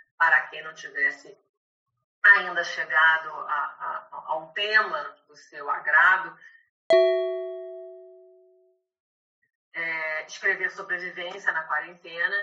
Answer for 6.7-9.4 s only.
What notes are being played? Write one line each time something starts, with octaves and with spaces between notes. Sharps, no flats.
F#4 E5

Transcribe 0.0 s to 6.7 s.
para quem não tivesse ainda chegado a, a, a um tema do seu agrado,